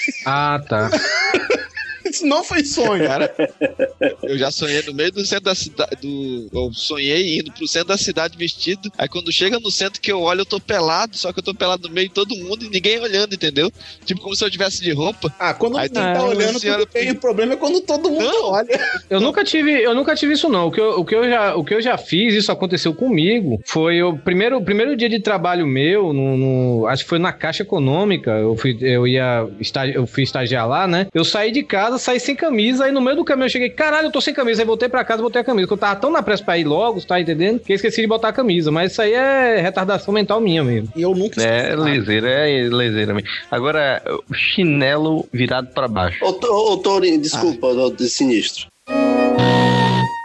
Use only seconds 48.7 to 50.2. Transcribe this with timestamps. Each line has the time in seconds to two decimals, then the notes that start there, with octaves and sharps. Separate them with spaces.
48.89 D#2 B3 C#4 D#5
49.38 B1 A#5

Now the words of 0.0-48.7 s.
Ah, tá. Isso não foi sonho. Cara, eu já sonhei no meio do centro da cidade. Do, eu sonhei indo pro centro da cidade vestido. Aí quando chega no centro que eu olho, eu tô pelado, só que eu tô pelado no meio de todo mundo e ninguém olhando, entendeu? Tipo como se eu tivesse de roupa. Ah, quando Aí tem- tá olhando, senhora- bem. O problema é quando todo mundo Não. olha. Eu nunca tive, eu nunca tive isso não. O que eu, o que eu já, o que eu já fiz, isso aconteceu comigo, foi o primeiro, o primeiro dia de trabalho meu, no, no- acho que foi na Caixa Econômica. Eu fui, eu ia, eu fui estagiar lá, né? Eu saí de casa, saí sem camisa, aí no meio do caminho eu cheguei, caralho, eu tô sem camisa, aí voltei pra casa, botei a camisa, porque eu tava tão na pressa pra ir logo, tá entendendo? Que eu esqueci de botar a camisa, mas isso aí é retardação mental minha mesmo. E eu nunca É leseira, é leseira mesmo. Agora, o chinelo virado pra baixo. Ô, Tô- ô, Torinho, desculpa, ô, de sinistro.